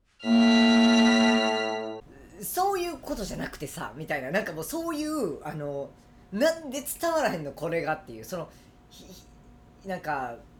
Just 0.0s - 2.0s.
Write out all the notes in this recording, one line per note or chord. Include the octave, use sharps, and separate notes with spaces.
A2 A#3 F6 B6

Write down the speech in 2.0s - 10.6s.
そういうことじゃなくてさみたいな。なんかもうそういうあのなんで伝わらへんのこれがっていうそのなんか